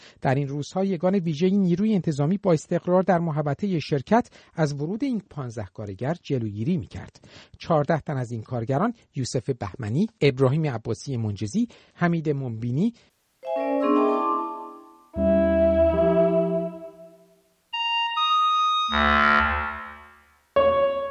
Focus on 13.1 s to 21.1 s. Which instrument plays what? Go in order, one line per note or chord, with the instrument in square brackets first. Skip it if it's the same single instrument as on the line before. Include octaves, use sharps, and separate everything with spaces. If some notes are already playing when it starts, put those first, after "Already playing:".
[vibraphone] C5 E5 G#5
C#4 A#4 C5 D5
B3 D4 G#4 C6 C#6 E6
D#5 E5 G5 A5 D6
E4 A5 C6 D6
[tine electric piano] D#2 G3 C#4 [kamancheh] E4
[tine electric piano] F3 G4
[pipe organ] A#5
D#6
D2
[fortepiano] C#5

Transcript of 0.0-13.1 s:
در این روزها یگان ویژه نیروی انتظامی با استقرار در محبته شرکت از ورود این 15 کارگر جلوگیری می‌کرد. 14 تن از این کارگران یوسف بهمنی، ابراهیم عباسی منجزی، حمید منبینی